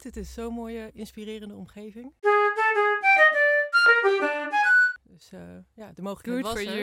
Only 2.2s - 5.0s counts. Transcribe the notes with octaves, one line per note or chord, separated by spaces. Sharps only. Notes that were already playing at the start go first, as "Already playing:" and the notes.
G#4
A4
G#4
G5
D#5
D5
F6
A#4
G4
D4
G#5
F#6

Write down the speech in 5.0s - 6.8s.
Dus uh, ja, de mogelijkheid Good was for er.